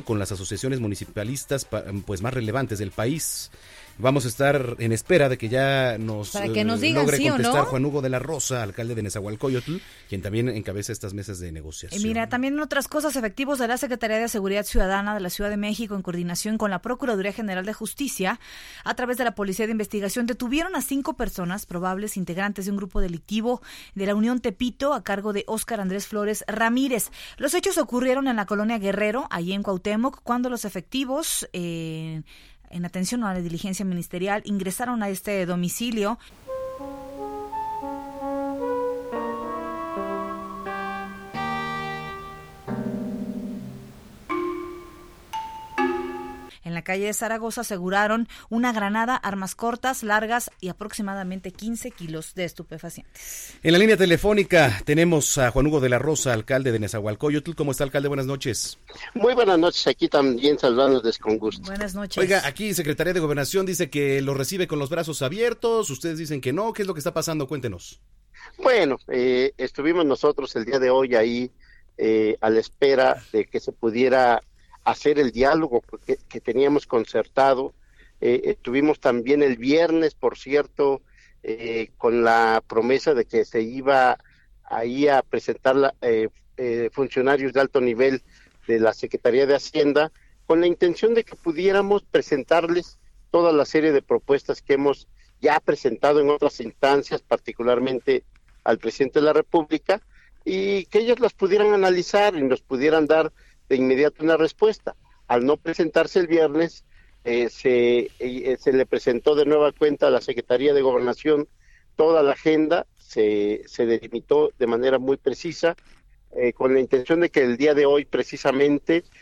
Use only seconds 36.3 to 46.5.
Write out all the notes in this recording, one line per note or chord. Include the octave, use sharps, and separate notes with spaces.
C5
C#4
G#4
A5
C#4
C#4
B4
A#3 D4 A#5 C#6
E4
G3
G3 G4 G#6
D#2 G4
C3 G3 G#3 A#3 B3
D#4 F4
A5
C4 F4 F#4 G#5